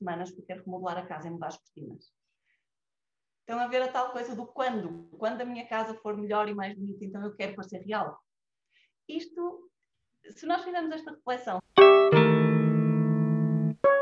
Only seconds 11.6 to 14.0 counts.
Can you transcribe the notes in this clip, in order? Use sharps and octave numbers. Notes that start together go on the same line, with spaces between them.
G4 E5 F#5 C#6
D#3 E3 A3 A#4
C#5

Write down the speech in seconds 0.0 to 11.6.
semanas porque quero remodelar a casa e mudar as cortinas. Estão a ver a tal coisa do quando. Quando a minha casa for melhor e mais bonita, então eu quero parecer real. Isto, se nós fizermos esta reflexão